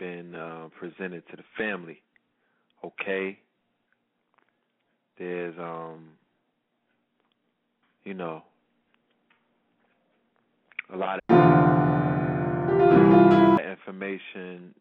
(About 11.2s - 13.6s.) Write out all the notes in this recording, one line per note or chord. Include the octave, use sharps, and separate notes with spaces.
F1 E2 D3 F3 F4
G4
F4
C2 C3 E3 E4
F4
E4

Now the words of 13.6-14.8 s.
of information